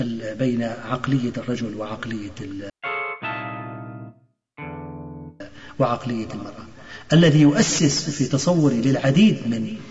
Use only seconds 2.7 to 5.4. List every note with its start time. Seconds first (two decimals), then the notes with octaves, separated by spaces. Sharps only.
2.84 G#4 A4 C5 C#5 F5
3.22 C2 A#2 D#4 F4 E5 A5
4.58 E2 D3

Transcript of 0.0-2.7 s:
بين عقلية الرجل وعقلية